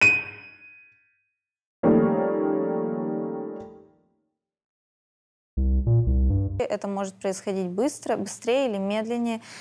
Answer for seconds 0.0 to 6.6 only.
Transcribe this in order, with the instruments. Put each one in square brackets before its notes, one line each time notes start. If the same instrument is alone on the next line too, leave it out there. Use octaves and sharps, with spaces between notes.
[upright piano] D#7
[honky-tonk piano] D#3 F3 G3 A3 A#3 C#4
[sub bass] C2
A#2
C2
G2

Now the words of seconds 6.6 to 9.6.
Это может происходить быстро, быстрее или медленнее,